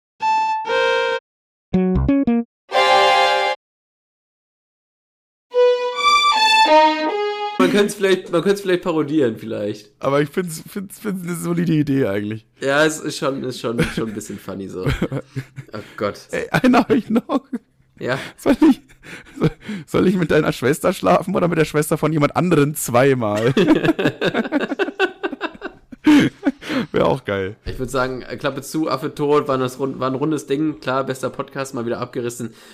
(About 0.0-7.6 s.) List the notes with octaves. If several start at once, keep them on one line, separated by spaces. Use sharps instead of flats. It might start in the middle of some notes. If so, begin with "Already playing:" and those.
A5
A#4 C5
F#3
C2
C#4
A#3
G4 C5 D5 F5 G5 G#5
B4
D6
A5
D#4
G#4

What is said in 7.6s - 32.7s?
Man könnte es vielleicht, man könnte es vielleicht parodieren, vielleicht. Aber ich finde es find's, find's eine solide Idee eigentlich. Ja, es ist schon, ist schon, schon ein bisschen funny so. Oh Gott. Ey, einen habe ich noch. Ja. Soll ich, soll ich mit deiner Schwester schlafen oder mit der Schwester von jemand anderen zweimal? Wäre auch geil. Ich würde sagen, Klappe zu, Affe tot, war, das, war ein rundes Ding. Klar, bester Podcast, mal wieder abgerissen.